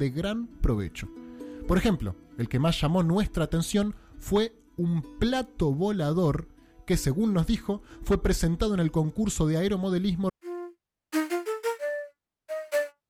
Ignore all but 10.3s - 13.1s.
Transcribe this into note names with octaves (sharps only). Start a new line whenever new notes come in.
F4
D#4
F4
A4
A#4
D5
D#5
D5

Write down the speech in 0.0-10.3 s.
de gran provecho. Por ejemplo, el que más llamó nuestra atención fue un plato volador que, según nos dijo, fue presentado en el concurso de aeromodelismo